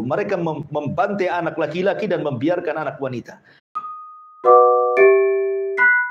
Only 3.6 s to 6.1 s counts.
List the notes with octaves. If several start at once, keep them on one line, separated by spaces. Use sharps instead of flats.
D#6
F#4 B4 D#5 F#5 D6
G4 E5 A6 C#7 D7
B5 F#6 B6 C7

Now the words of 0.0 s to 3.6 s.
Mereka mem membantai anak laki-laki dan membiarkan anak wanita.